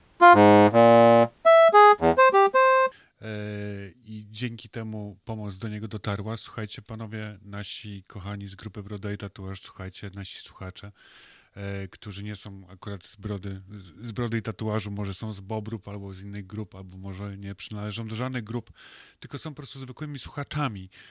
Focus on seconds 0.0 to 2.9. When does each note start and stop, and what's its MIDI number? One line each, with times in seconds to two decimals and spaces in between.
0.21 0.33 65
0.34 0.67 44
0.73 1.23 46
1.46 1.68 76
1.73 1.92 68
2.01 2.12 40
2.18 2.29 72
2.33 2.46 67
2.54 2.86 72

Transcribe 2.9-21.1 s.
E, I dzięki temu pomoc do niego dotarła. Słuchajcie, panowie, nasi kochani z grupy Broda i Tatuaż, słuchajcie, nasi słuchacze, e, którzy nie są akurat z brody, z brody i tatuażu, może są z Bobrów albo z innych grup, albo może nie przynależą do żadnych grup, tylko są po prostu zwykłymi słuchaczami